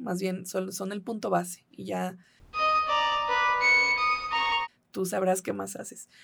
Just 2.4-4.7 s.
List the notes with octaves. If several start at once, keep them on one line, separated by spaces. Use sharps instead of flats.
D#5 D#6
D5 A#5
B4
C#7
D#6
A#5 C#6